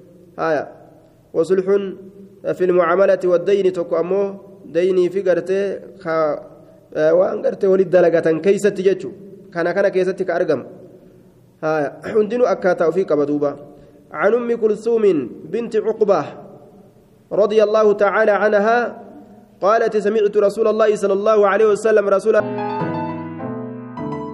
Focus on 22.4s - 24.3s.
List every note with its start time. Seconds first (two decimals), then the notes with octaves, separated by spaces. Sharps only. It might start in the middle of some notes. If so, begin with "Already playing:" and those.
Already playing: B2 G#3 C4 A5
22.58 G#5
22.69 A5
22.80 G#2 E3 B3 B5
22.94 A5
23.09 B5
23.39 B2 A3 C4
23.97 E2 D3 A3 B5
24.12 B5